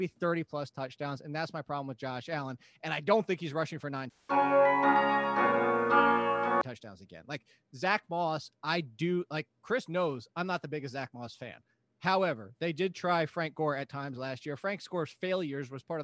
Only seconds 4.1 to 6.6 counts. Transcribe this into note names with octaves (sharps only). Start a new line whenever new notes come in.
C#3 F#3 C#4 C#5
B5
F3 G#3 C#4 A#5
A#5
G#5
A#5
A#2 F3 B3 C#5
F3 A#3 C#4
F3 B3 C#5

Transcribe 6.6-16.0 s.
touchdowns again. Like Zach Moss, I do, like Chris knows I'm not the biggest Zach Moss fan. However, they did try Frank Gore at times last year. Frank Gore's failures was part of